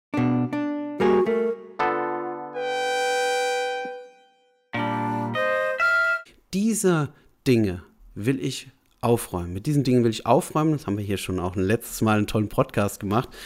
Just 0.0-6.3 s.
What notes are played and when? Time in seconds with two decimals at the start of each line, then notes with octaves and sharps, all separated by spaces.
0.14 B2 D4
0.53 D4
1.00 G3 A#3 F#4 G#4
1.26 A3 A#4
1.79 D3 B3 F4 A4
2.56 B4 G5
4.74 A#2 G3 D4
5.35 C5 D#5
5.80 E5 F6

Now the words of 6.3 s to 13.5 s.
Diese Dinge will ich aufräumen. Mit diesen Dingen will ich aufräumen. Das haben wir hier schon auch ein letztes Mal einen tollen Podcast gemacht